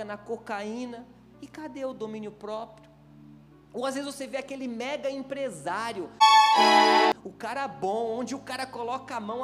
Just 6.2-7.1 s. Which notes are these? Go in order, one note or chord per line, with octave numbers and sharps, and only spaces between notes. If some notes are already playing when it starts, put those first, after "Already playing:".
Already playing: A5 C#6
A3 D#4 F#4 A4 G#5 B5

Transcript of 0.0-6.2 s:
na cocaína. E cadê o domínio próprio? Ou às vezes você vê aquele mega empresário,